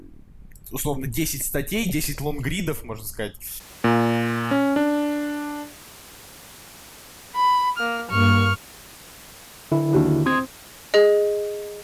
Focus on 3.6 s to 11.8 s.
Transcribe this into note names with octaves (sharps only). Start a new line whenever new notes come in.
A#2
C#4
D4
B5
A#3 F6
G2 A#3 C#6 F6
D3 E4
D#2 F#3 D4
C4 C6 D#6 G#6
G#4 D#5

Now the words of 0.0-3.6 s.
условно 10 статей, 10 лонгридов, можно сказать,